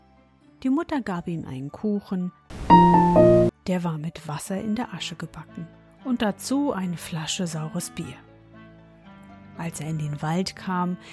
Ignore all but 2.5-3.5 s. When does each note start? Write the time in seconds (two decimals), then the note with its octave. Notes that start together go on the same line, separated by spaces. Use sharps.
2.70 F3 A#5
2.94 A5
3.16 A#2 D#5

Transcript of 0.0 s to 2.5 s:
Die Mutter gab ihm einen Kuchen,